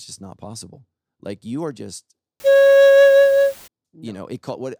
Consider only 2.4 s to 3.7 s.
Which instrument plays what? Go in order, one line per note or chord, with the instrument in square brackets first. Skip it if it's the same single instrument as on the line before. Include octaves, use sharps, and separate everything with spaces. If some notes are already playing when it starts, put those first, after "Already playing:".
[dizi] C#5